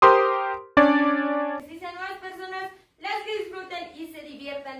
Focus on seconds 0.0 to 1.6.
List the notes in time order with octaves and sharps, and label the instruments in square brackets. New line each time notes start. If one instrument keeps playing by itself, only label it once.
[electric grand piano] G4 A#4 C5 C6 D6 D#6
C#4 D4 C#5 D5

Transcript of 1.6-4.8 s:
así sean más personas las que disfruten y se diviertan